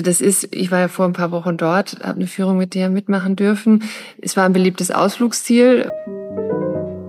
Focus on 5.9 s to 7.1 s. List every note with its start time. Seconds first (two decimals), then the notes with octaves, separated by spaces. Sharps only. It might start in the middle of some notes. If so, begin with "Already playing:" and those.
Already playing: D#5
6.06 G3
6.30 G2
6.37 A4
6.49 D#3 F#3 B4
6.61 C5
6.74 F#2 D#5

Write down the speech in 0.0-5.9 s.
das ist, ich war ja vor ein paar Wochen dort, habe eine Führung mit dir mitmachen dürfen. Es war ein beliebtes Ausflugsziel,